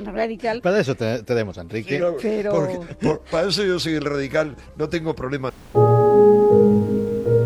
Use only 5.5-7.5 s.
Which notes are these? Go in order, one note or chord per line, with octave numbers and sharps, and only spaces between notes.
A#2 G#4
G#3
G#2 A#4
G#3
A#2 A#4